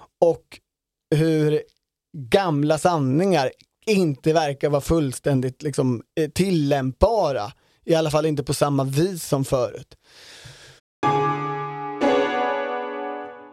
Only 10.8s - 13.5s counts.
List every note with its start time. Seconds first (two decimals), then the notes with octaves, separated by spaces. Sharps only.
11.03 D3 G#4 G#5 D6
12.01 B3 D4 G#4 B4 C#5 F#5